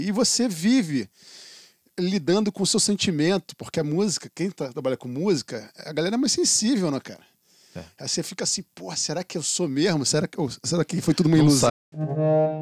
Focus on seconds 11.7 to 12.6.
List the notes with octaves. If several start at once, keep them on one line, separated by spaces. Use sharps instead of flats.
D#3
C#3
D#3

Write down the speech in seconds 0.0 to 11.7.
E você vive lidando com o seu sentimento, porque a música, quem tá, trabalha com música, a galera é mais sensível, né, cara? É. Aí você fica assim, pô, será que eu sou mesmo? Será que, eu, será que foi tudo uma Não ilusão?